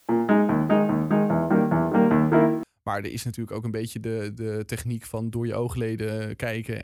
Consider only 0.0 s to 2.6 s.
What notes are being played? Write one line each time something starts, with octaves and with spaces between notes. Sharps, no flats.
A#2
G#3 D#4
D#2
D#3 G#3 D#4
D#2
D#3 G#3 D#4
E2
D#3 G3 A#3
E2
D#3 G3 A#3
D#2
D#3 A#3 E4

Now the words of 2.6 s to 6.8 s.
Maar er is natuurlijk ook een beetje de, de techniek van door je oogleden kijken